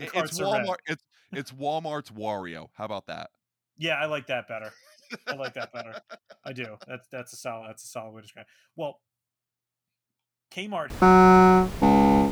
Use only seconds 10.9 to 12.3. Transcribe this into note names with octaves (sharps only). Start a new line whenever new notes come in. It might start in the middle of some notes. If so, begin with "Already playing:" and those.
F#3
C#2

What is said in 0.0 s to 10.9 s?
It- it's. Walmart. It's it's Walmart's Wario. How about that? Yeah, I like that better. I like that better. I do. That's that's a solid that's a solid way to describe. It. Well, Kmart